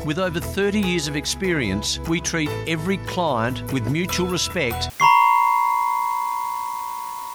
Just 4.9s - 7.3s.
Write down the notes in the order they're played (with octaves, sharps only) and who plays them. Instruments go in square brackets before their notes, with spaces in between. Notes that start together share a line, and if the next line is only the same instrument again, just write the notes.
[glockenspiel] A#5 B5 C#6 C7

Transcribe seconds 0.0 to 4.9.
With over 30 years of experience, we treat every client with mutual respect